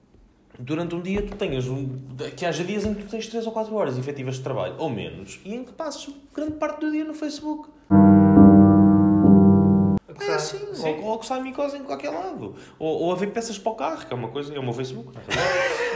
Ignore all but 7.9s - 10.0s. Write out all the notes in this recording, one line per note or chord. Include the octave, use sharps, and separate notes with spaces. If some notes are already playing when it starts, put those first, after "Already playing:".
Already playing: G2 D#3 G3
G2 D#3 G3
G2 D#3 G3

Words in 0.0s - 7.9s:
durante um dia tu tenhas um, que haja dias em que tu tens 3 ou 4 horas efetivas de trabalho, ou menos, e em que passes grande parte do dia no Facebook.